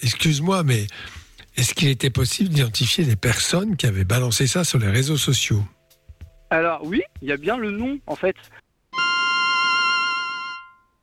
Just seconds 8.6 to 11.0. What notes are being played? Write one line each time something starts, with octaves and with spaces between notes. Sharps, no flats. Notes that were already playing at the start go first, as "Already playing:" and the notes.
C6 F6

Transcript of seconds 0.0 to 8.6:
Excuse-moi, mais est-ce qu'il était possible d'identifier les personnes qui avaient balancé ça sur les réseaux sociaux? Alors oui, il y a bien le nom en fait.